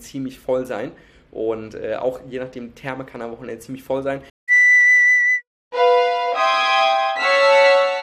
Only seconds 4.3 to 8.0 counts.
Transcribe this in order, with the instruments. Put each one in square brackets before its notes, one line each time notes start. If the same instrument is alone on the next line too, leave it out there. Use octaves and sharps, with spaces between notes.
[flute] B6
[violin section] B4 F5
E5 G5 C6 D#6 G#6
C#5 F#5 A5 E6 F6 B6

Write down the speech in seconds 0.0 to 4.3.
ziemlich voll sein. Und äh, auch je nachdem, Therme kann am Wochenende ziemlich voll sein.